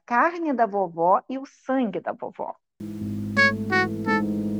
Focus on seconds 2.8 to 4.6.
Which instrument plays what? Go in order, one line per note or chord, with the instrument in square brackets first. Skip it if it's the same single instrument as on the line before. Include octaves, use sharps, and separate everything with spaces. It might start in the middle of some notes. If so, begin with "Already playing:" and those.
Already playing: [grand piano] G#2 E3
G#1
[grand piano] A3 [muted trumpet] C#5
[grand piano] E3 [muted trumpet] F#4
[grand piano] G#2 [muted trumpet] A4